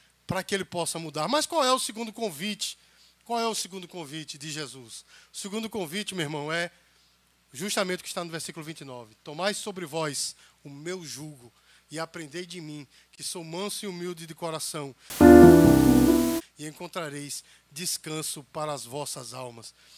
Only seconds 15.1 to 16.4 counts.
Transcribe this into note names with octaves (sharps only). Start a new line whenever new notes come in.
E2 D4 F4
E3 D4
C2
B3
B3 E4